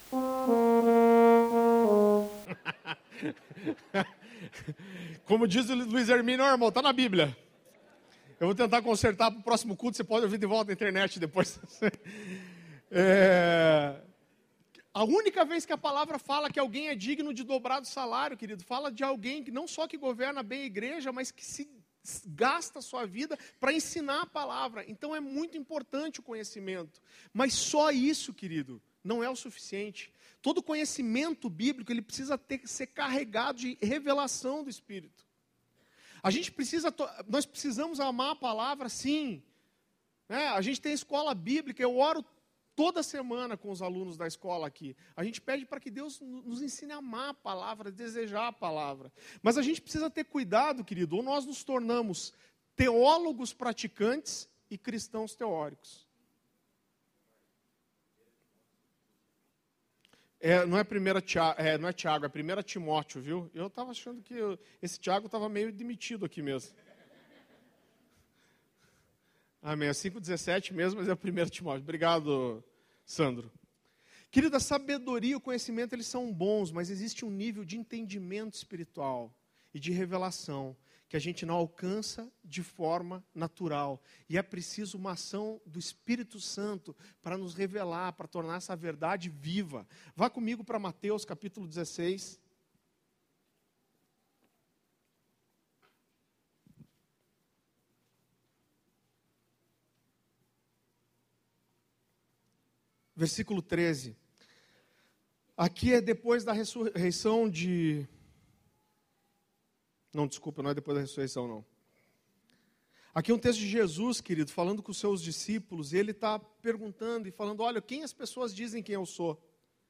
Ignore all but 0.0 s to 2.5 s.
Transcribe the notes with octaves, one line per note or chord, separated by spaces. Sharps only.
C4
A#3
A#3
A#3
G#3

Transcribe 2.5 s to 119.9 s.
Como diz o Luiz Hermínio, irmão, está na Bíblia. Eu vou tentar consertar para o próximo culto, você pode ouvir de volta na internet depois. é... A única vez que a palavra fala que alguém é digno de dobrado salário, querido, fala de alguém que não só que governa bem a igreja, mas que se gasta a sua vida para ensinar a palavra. Então é muito importante o conhecimento. Mas só isso, querido, não é o suficiente. Todo conhecimento bíblico ele precisa ter, ser carregado de revelação do Espírito. A gente precisa, nós precisamos amar a palavra, sim. É, a gente tem escola bíblica, eu oro toda semana com os alunos da escola aqui. A gente pede para que Deus nos ensine a amar a palavra, a desejar a palavra. Mas a gente precisa ter cuidado, querido, ou nós nos tornamos teólogos praticantes e cristãos teóricos. É, não, é primeira, é, não é Tiago, é primeira Timóteo, viu? Eu estava achando que eu, esse Tiago estava meio demitido aqui mesmo. Amém. É 5,17 mesmo, mas é o primeiro Timóteo. Obrigado, Sandro. Querida, a sabedoria e o conhecimento eles são bons, mas existe um nível de entendimento espiritual e de revelação que a gente não alcança de forma natural. E é preciso uma ação do Espírito Santo para nos revelar, para tornar essa verdade viva. Vá comigo para Mateus capítulo 16. Versículo 13. Aqui é depois da ressurreição de. Não, desculpa, não é depois da ressurreição, não. Aqui é um texto de Jesus, querido, falando com os seus discípulos, e ele está perguntando e falando: Olha, quem as pessoas dizem quem eu sou?